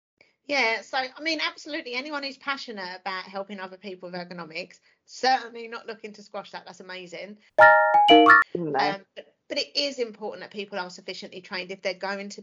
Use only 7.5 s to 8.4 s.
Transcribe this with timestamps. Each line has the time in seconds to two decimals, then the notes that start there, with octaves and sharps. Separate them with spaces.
7.59 D#5 G#5 A#5 F6 A6 A#6
7.94 G#5
8.08 D#4 A#4 F5 D7 F#7
8.26 C#6 D6 E6 F6 A6 A#6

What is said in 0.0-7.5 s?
Yeah, so I mean, absolutely. Anyone who's passionate about helping other people with ergonomics, certainly not looking to squash that. That's amazing.